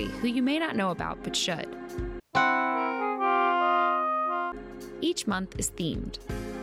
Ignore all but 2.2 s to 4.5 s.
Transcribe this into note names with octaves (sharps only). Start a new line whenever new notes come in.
C4 E4 F#5
A#4
G#4
F4 G4
D#5
F4